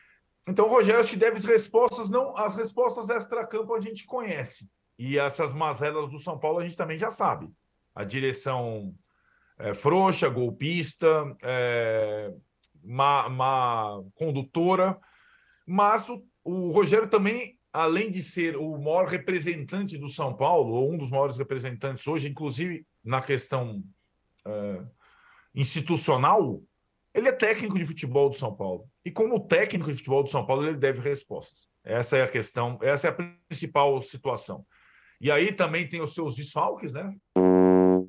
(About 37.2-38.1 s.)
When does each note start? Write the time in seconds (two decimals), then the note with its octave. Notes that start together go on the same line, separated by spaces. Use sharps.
37.36 F#2